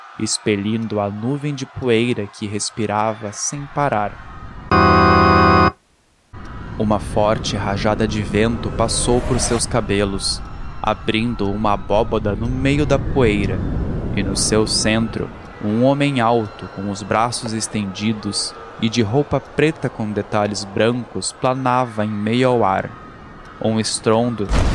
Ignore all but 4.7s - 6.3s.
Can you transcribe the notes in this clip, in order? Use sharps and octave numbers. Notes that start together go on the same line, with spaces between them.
E2 G2 F#4 C5 D#6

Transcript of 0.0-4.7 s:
expelindo a nuvem de poeira que respirava sem parar.